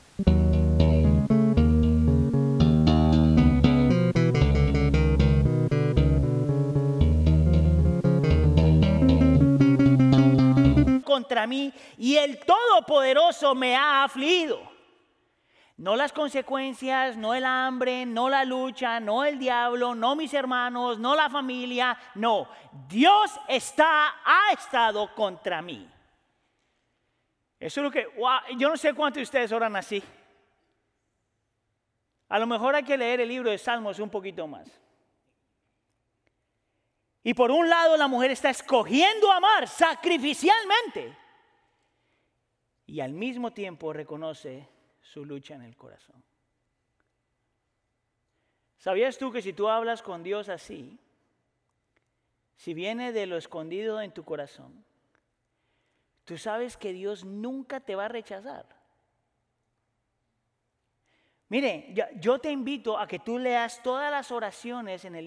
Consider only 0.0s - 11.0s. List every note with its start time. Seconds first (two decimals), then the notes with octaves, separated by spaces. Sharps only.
0.19 G3
0.27 D#2 F#3
0.53 D#2
0.79 D#2
1.04 C#3 G#3
1.30 C#3 A3
1.57 D#2 A#3
1.83 D#2
2.08 C#3
2.33 C#3
2.60 D#2
2.87 D#2
3.12 D#2
3.37 C#2 B3
3.63 C#2 B3
3.89 B2 F3
4.15 B2 E3
4.34 D3
4.41 C#2
4.55 D3
4.67 C#2
4.74 D3
4.93 C#2 D#3
5.19 C#2 D#3
5.45 B2 D#3
5.71 B2 D3
5.96 C#2 D#3
6.23 B2 D3
6.49 C#3
6.75 C#3
7.00 D#2
7.26 D#2 D#3
7.46 F3
7.53 D#2
7.65 F3
7.78 C#3
7.85 F3
8.04 C#3 F3
8.23 D#3
8.30 D#2
8.43 D3
8.57 D#2
8.63 D#3
8.82 D#2 G3
9.02 C4
9.08 D#2
9.21 C4
9.34 C#3
9.41 C#4
9.60 C3 C#4
9.79 C#4
9.85 C3
9.99 C4
10.12 C3
10.18 C#4
10.38 C3 C4
10.57 C#4
10.64 C#2
10.77 D4
10.87 C4